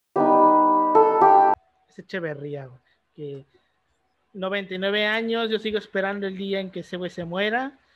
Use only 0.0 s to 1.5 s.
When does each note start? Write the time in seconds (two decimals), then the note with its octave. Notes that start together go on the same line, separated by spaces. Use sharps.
0.16 G3 B3 D#4 G4
0.95 A4
1.21 G4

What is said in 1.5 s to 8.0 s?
es Echeverría, güey, que 99 años, yo sigo esperando el día en que ese güey se muera.